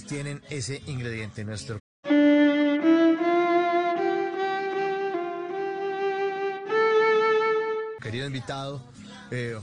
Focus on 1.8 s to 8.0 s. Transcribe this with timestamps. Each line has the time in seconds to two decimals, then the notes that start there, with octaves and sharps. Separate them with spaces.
2.05 D4
2.83 E4
3.21 F4
3.98 G4
4.36 G4
4.76 G4
5.14 F4
5.53 G4
6.68 A4